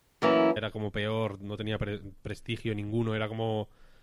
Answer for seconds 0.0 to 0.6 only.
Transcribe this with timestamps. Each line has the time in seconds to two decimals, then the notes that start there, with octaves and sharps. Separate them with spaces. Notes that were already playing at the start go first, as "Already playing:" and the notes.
0.22 F#2 E3 A#3 C#4 E4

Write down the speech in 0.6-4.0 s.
era como peor, no tenía pre- prestigio ninguno, era como